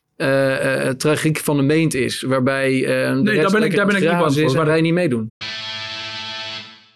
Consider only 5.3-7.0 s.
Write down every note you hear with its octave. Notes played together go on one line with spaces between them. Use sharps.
A3 E4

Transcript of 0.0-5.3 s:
uh, tragiek van de meent is. Waarbij uh, nee, daar ben ik, daar ben ik niet bang voor. Waar wij niet meedoen.